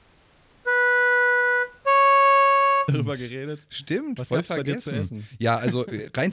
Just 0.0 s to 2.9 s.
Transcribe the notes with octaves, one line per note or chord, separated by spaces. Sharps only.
B4
C#5